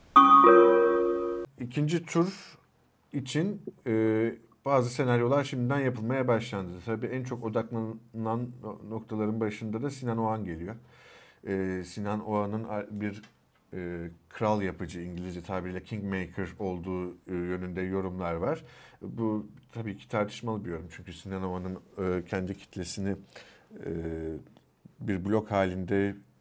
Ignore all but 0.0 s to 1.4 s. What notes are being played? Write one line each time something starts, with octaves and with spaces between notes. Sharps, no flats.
C#4 C#6 D#6
F4 A#4 C#5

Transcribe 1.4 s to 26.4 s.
ikinci tur için e, bazı senaryolar şimdiden yapılmaya başlandı. Tabii en çok odaklanan noktaların başında da Sinan Oğan geliyor. Ee, Sinan Oğan'ın bir e, kral yapıcı İngilizce tabiriyle kingmaker olduğu e, yönünde yorumlar var. Bu tabii ki tartışmalı bir yorum çünkü Sinan Oğan'ın e, kendi kitlesini e, bir blok halinde